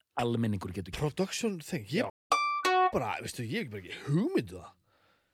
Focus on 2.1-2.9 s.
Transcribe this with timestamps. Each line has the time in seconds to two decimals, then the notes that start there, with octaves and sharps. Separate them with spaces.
2.32 D6
2.65 F#4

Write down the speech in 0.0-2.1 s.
almenningur getur gert. Production thing, ég Já.